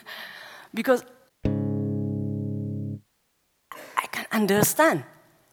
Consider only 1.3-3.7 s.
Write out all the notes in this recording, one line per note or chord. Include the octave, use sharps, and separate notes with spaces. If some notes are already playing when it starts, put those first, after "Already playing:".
G#2 C#3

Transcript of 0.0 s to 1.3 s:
because